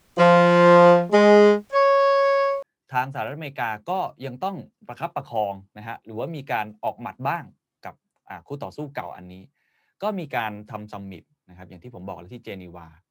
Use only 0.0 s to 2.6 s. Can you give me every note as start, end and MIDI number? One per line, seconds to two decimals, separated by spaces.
0.16 1.01 53
1.11 1.50 56
1.71 2.59 73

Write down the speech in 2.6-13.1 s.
ทางสหรัฐอเมริกาก็ยังต้องประคับประคองนะฮะหรือว่ามีการออกหมัดบ้างกับคู่ต่อสู้เก่าอันนี้ก็มีการทำซัมมิตนะครับอย่างที่ผมบอกแล้วที่เจนีวา